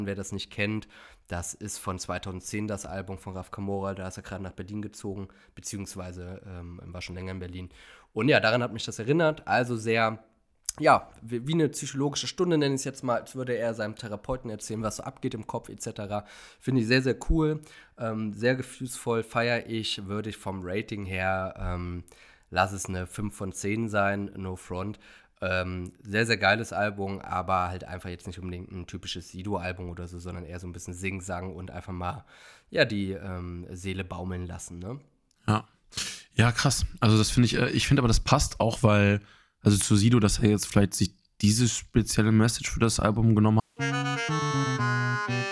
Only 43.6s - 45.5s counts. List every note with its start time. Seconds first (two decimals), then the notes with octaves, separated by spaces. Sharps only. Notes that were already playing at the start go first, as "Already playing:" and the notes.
43.79 C#3 A#3
43.92 B3
44.04 B3
44.16 A#3
44.29 D#3 A3
44.42 D3
44.53 C#3
44.66 C3
44.78 B2 G#3
45.28 B2 G3